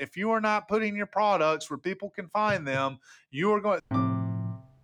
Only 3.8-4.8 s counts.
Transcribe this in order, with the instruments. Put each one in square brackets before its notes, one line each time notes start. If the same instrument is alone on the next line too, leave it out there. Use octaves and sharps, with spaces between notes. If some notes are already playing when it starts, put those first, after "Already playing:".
[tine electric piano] A2 F3 [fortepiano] C3 D6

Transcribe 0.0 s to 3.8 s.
If you are not putting your products where people can find them, you are going.